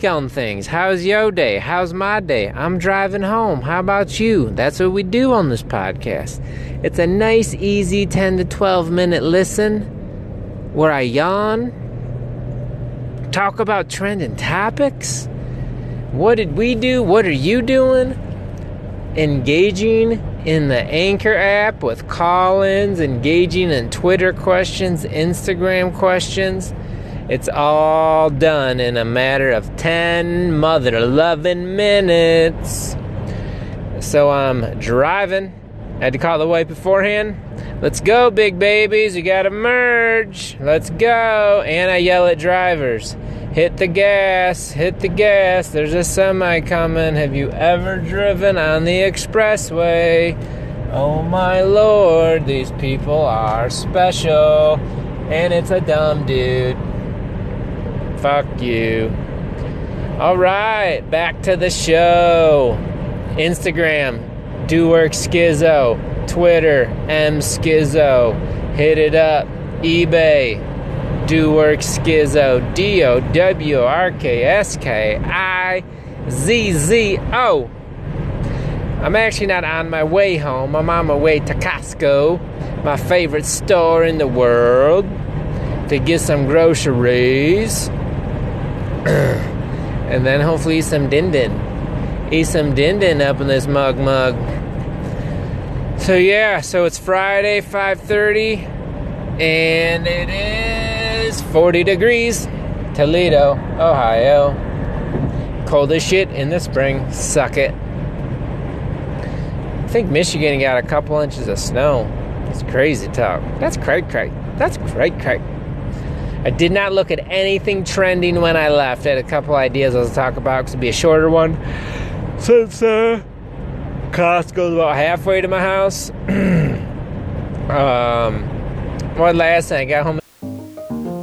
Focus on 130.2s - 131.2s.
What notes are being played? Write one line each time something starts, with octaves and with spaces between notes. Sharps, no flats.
G#1
D#4
D#5
D#2
F3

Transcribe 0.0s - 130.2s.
on things. How's your day? How's my day? I'm driving home. How about you? That's what we do on this podcast. It's a nice, easy 10 to 12 minute listen where I yawn, talk about trending topics. What did we do? What are you doing? Engaging in the Anchor app with call ins, engaging in Twitter questions, Instagram questions. It's all done in a matter of 10 mother loving minutes. So I'm driving. I had to call the wife beforehand. Let's go, big babies. You gotta merge. Let's go. And I yell at drivers hit the gas, hit the gas. There's a semi coming. Have you ever driven on the expressway? Oh my lord, these people are special. And it's a dumb dude. Fuck you. Alright, back to the show. Instagram, Do Work Skizzo. Twitter, M Skizzo. Hit it up. eBay, do work skizzo D O W R K S K I Z Z O. I'm actually not on my way home. I'm on my way to Costco, my favorite store in the world, to get some groceries. and then hopefully some din din. Eat some din din up in this mug mug. So yeah, so it's Friday, 5:30, and it is 40 degrees, Toledo, Ohio. Cold as shit in the spring. Suck it. I think Michigan got a couple inches of snow. That's crazy talk. That's crazy, crazy. That's great, crazy. I did not look at anything trending when I left. I had a couple ideas I'll talk about because it'll be a shorter one. Since uh, Costco's about halfway to my house. um, well, last night I got home